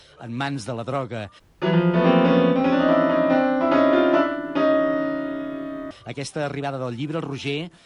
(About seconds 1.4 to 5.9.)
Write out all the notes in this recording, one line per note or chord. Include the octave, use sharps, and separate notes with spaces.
E3 F#3
F3
A3 B3
A#3 C4
B3 C#4
C4
C#4
D4
D#4
D4 E4
C#4 D#4
C4 D4
E4
C#4 D#4
D#4 F4
D4 E4
C#4 D#4